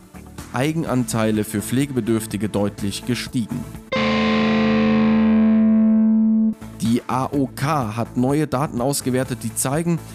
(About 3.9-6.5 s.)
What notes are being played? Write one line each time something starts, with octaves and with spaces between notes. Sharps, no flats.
A3 C5